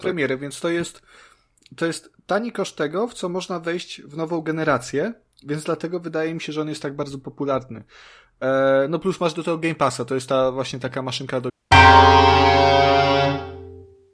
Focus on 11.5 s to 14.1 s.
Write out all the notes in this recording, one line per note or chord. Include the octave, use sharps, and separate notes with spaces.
F2 C#3 G4 A#5 C6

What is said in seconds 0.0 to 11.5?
premierę, więc to jest to jest tani koszt tego, w co można wejść w nową generację, więc dlatego wydaje mi się, że on jest tak bardzo popularny. E, no plus masz do tego Game Passa, to jest ta właśnie taka maszynka do